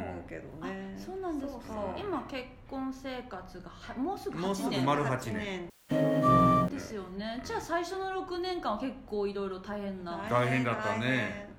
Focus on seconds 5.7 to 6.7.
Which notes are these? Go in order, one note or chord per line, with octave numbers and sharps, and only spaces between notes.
D3 D#3 C4 C#4 D#5
B1 C3 F3 D6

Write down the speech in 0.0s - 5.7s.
うけどね、そうなんですか。今結婚生活がはもうすぐ8年もうすぐ丸8年。